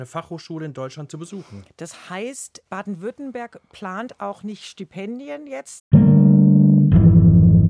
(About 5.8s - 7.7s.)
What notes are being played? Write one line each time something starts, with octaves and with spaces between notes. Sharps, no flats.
D3 G3 A3 A#3
G#1 F2 E3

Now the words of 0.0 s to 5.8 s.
Fachhochschule in Deutschland zu besuchen. Das heißt, Baden-Württemberg plant auch nicht Stipendien jetzt,